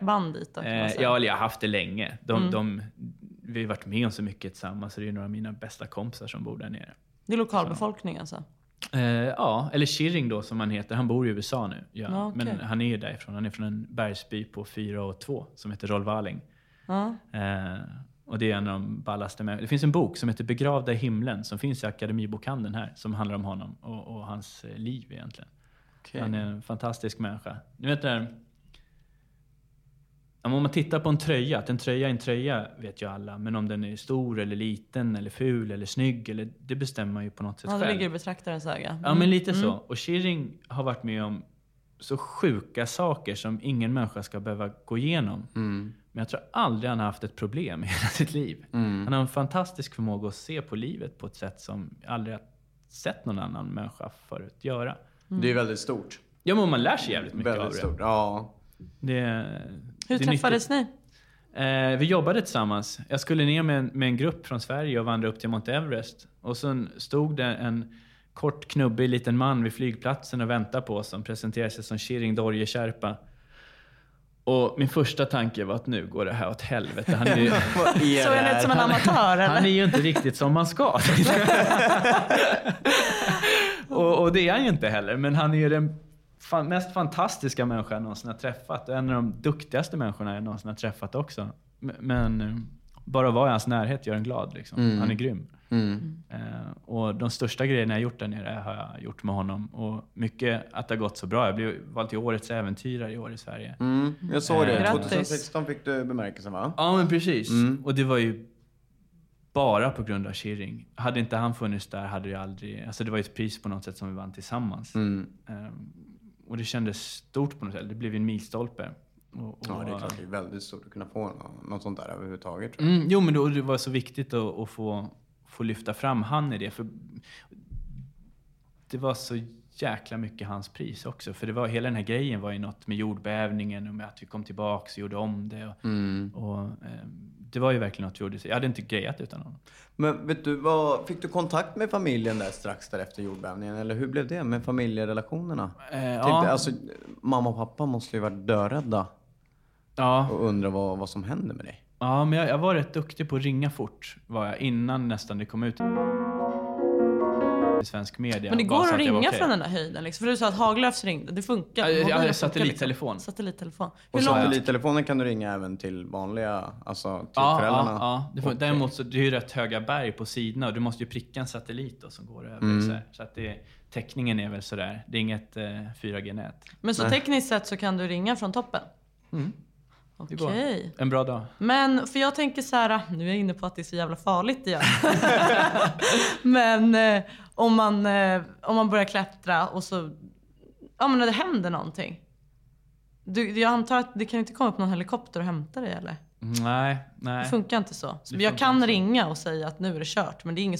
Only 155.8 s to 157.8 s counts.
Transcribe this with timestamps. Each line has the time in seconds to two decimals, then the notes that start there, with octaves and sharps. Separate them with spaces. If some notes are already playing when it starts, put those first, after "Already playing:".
Already playing: F#3 A#3
155.94 B3 B4 F5 G#5 C#6
156.37 F#4 C#5 F5 A#5
156.78 C#4 F4 B4 F#5
156.99 A#3
157.20 B3 F#4 B4 D#5 A#5 C#6
157.41 C#4
157.61 D#4 A#4 F5 A#5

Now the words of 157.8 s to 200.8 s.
i svensk media. Men det går att ringa okej. från den där höjden liksom. För du sa att Haglöfs ringde, det funkar. Ja, ja, funkar satellittelefon. Liksom. Satellittelefon. Och Hur långt? satellittelefonen kan du ringa även till vanliga, alltså till Ja, föräldrarna. ja, ja. Det får, Och- Däremot så det är ju rätt höga berg på sidorna och du måste ju pricka en satellit då, som går över. Mm. Så, så att det, täckningen är väl sådär. Det är inget eh, 4G-nät. Men så tekniskt sett så kan du ringa från toppen? Mm. Okej. En bra dag. Men, för jag tänker så här, nu är jag inne på att det är så jävla farligt igen. men eh, om, man, eh, om man börjar klättra och så, ja men när det händer någonting. Du, jag antar att det kan inte komma upp någon helikopter och hämta dig eller? Nej, nej. Det funkar inte så. så jag kan så. ringa och säga att nu är det kört, men det är ingen